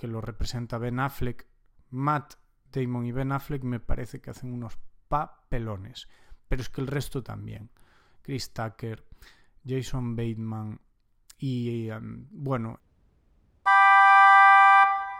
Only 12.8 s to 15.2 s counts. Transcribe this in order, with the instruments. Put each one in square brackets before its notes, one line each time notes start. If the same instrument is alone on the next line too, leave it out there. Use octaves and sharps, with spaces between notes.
[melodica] G5 B5 D6